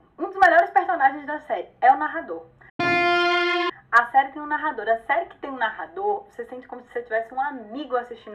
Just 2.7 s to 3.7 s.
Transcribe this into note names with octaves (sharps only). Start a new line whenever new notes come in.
F4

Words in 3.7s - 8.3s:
A série tem um narrador. A série que tem um narrador, você sente como se você tivesse um amigo assistindo